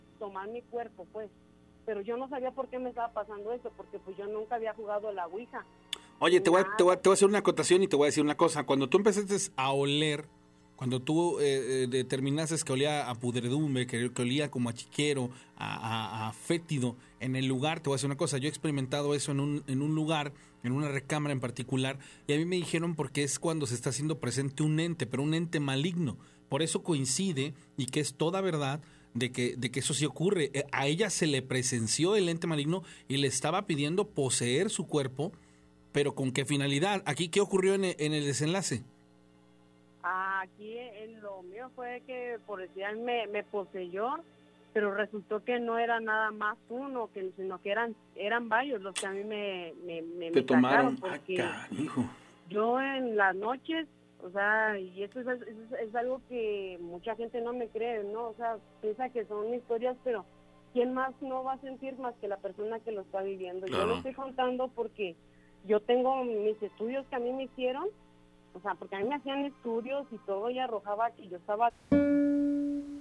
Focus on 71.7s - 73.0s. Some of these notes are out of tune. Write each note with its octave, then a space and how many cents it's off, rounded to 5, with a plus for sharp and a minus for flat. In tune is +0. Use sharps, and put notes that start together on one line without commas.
D4 -40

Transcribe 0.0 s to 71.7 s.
tomar mi cuerpo, pues. Pero yo no sabía por qué me estaba pasando eso, porque pues yo nunca había jugado la Ouija. Oye, te voy, te, voy, te voy a hacer una acotación y te voy a decir una cosa. Cuando tú empezaste a oler cuando tú eh, eh, determinaste que olía a pudredumbre, que, olía como a chiquero, a, fétido en el lugar, te voy a decir una cosa, yo he experimentado eso en un, en un lugar, en una recámara en particular, y a mí me dijeron porque es cuando se está haciendo presente un ente, pero un ente maligno. Por eso coincide y que es toda verdad de que, de que eso sí ocurre. Eh, a ella se le presenció el ente maligno y le estaba pidiendo poseer su cuerpo, pero ¿con qué finalidad? Aquí, ¿qué ocurrió en el desenlace? Aquí en lo mío fue que por decir me, me poseyó, pero resultó que no era nada más uno, que, sino que eran eran varios los que a mí me, me, me, ¿Te tomaron? Ah, porque yo en las noches, o sea, y eso es, es, algo que mucha gente no me cree, ¿no? O sea, piensa que son historias, pero ¿quién más no va a sentir más que la persona que lo está viviendo? Yo lo estoy contando porque yo tengo mis estudios que a mí me hicieron o sea, porque a mí me hacían estudios y todo y arrojaba que yo estaba